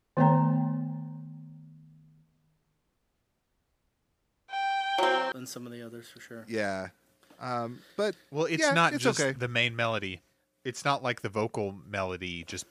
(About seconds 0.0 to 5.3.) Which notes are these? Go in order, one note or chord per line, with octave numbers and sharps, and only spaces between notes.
D#3 A3 B3 C#5 G5 A#5
G5
F#3 C4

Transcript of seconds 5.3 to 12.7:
than some of the others for sure. yeah. Um, but Well, it's yeah, not it's just okay. the main melody. It's not like the vocal melody just